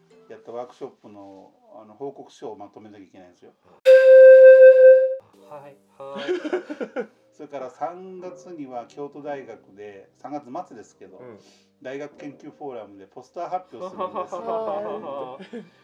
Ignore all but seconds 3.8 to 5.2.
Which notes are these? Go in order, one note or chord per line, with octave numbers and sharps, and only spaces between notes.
C5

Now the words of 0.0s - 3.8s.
やったワークショップのあの報告書をまとめなきゃいけないんですよ。